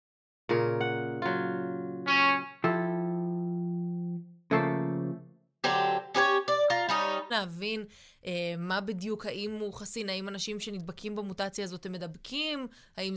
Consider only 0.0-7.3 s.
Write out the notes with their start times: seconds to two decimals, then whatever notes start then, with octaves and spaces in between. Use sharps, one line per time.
0.49 A#2 C#3 A#4
0.81 F#5
1.22 F#3 F4
2.08 C#4
2.64 F3 E4 G4 A4
4.51 C#3 F3 A3 A#3 A4 C5
5.64 D3 F#3 C4 G4
6.14 C#4 G4 B4 C#5
6.48 D5
6.70 F4 A#5
6.89 G3 C#4 D#4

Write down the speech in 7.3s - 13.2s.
להבין אה, מה בדיוק, האם הוא חסין, האם אנשים שנדבקים במוטציה הזאת הם מדבקים, האם